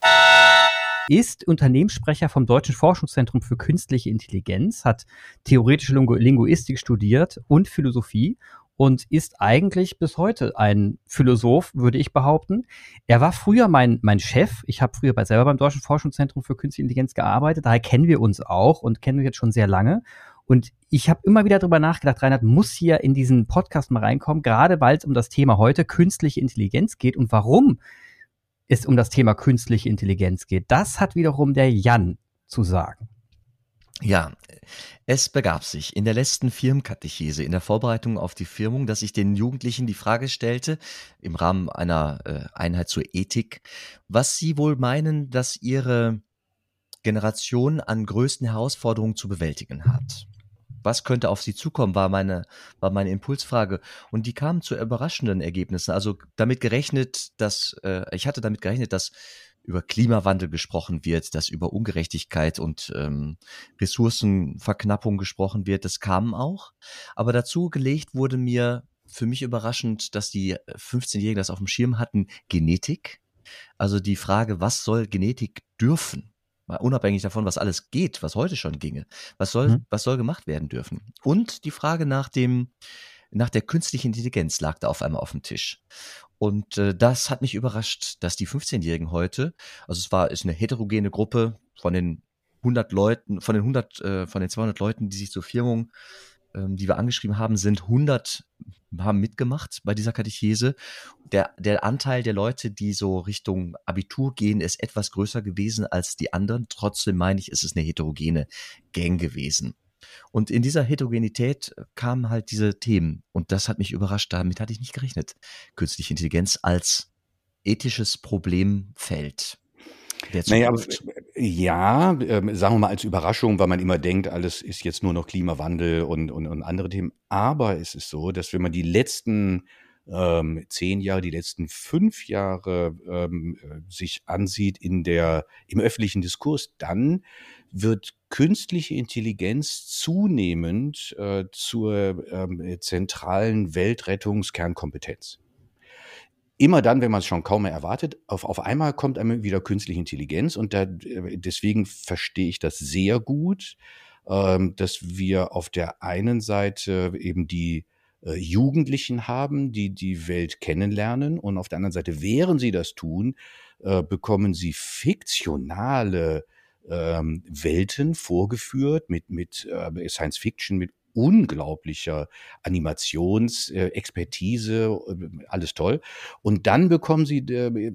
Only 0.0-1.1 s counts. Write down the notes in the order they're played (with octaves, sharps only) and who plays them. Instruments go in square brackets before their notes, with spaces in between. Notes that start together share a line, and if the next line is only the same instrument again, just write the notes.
[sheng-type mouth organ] E5 F#5 A5 A#5